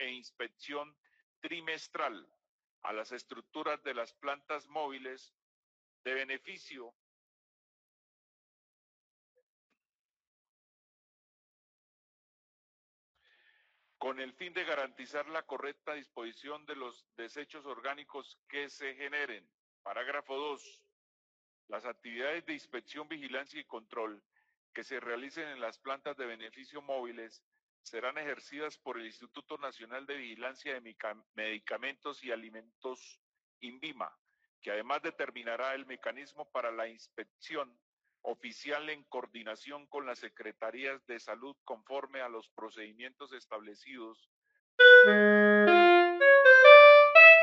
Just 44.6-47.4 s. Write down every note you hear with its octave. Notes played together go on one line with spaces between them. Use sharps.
B4
G#3
F4
C#5
C5
D5
E5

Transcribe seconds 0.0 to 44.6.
e inspección trimestral a las estructuras de las plantas móviles de beneficio con el fin de garantizar la correcta disposición de los desechos orgánicos que se generen. Parágrafo 2. Las actividades de inspección, vigilancia y control que se realicen en las plantas de beneficio móviles serán ejercidas por el Instituto Nacional de Vigilancia de Medicamentos y Alimentos, INVIMA, que además determinará el mecanismo para la inspección oficial en coordinación con las secretarías de salud conforme a los procedimientos establecidos